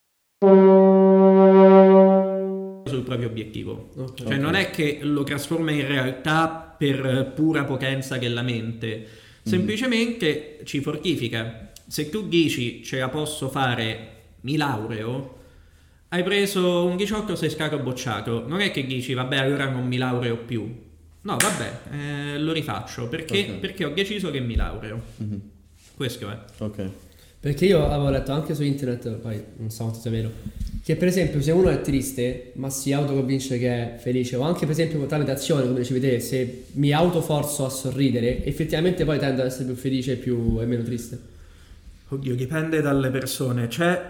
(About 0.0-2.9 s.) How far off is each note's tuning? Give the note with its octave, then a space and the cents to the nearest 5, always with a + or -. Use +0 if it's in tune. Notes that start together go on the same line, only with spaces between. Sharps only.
G3 -40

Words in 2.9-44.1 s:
sul proprio obiettivo. Ok. Cioè non è che lo trasforma in realtà per eh, pura potenza della mente, semplicemente ci fortifica. Se tu dici ce la posso fare, mi laureo, hai preso un 18, sei stato bocciato. Non è che dici vabbè allora non mi laureo più. No, vabbè, eh, lo rifaccio perché, Ok. perché ho deciso che mi laureo. Mhm. Questo è. Ok. Perché io avevo letto anche su internet, poi non so quanto sia vero, che per esempio se uno è triste ma si autoconvince che è felice, o anche per esempio tramite azione, come dicevi te, se mi autoforzo a sorridere, effettivamente poi tendo ad essere più felice più, e meno triste. Oddio, dipende dalle persone. C'è